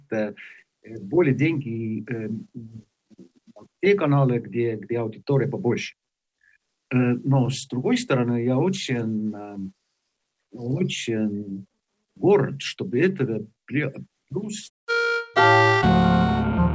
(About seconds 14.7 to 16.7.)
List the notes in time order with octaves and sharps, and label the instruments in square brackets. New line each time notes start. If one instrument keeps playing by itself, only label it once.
[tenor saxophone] A#4
[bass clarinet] A2 [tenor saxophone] G4 [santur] F5 A5
[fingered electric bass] C#2 G#2 A3 [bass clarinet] F3 [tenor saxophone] F#4
[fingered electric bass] D#2 A#2 [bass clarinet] F3